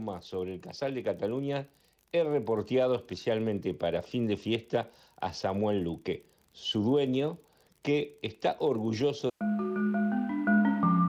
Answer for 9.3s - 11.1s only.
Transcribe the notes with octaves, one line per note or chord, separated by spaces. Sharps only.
G#3
F#4
G#3
G#3
B3
D4
G#3
C#4
F3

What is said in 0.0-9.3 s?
más sobre el Casal de Cataluña, he reporteado especialmente para fin de fiesta a Samuel Luque, su dueño, que está orgulloso